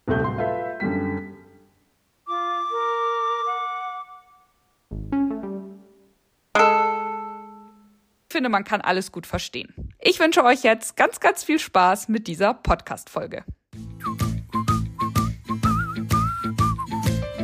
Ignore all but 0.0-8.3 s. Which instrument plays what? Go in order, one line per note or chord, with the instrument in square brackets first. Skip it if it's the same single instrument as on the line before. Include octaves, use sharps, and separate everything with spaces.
[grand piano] D#1 C3 A3 G6
D1 C6
F4 A4 B4 E5
F#2 D3 G3 B6
[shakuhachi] F4 [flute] D6
[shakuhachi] A#4
F#5
[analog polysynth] G#1
C#4
A3
G3
[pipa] G#3 A4